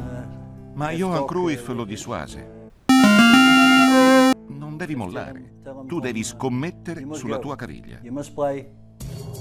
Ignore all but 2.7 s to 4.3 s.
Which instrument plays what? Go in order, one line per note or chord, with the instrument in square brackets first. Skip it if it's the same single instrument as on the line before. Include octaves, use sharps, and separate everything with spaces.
[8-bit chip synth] C4
[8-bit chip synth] G#3 [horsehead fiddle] F5
[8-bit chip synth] A#3
C4
[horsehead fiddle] C5